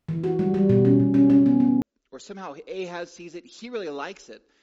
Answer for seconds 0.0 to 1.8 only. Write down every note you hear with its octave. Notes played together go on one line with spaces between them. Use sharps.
E3
F#4
G3
G3
B2
C#4
B2
C#4
C#4
B3
B3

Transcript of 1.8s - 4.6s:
or somehow Ahaz sees it. He really likes it,